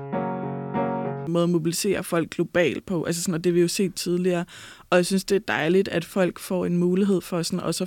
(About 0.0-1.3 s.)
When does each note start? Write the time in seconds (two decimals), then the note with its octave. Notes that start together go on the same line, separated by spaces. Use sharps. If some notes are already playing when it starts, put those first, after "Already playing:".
Already playing: C#3
0.13 F#3 A#3 C#4
0.43 C#3
0.74 F#3 A#3 C#4
1.05 C#3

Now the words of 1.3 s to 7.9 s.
måde at mobilisere folk globalt på, altså sådan, og det vi jo set tidligere, og jeg synes, det er dejligt, at folk får en mulighed for sådan også at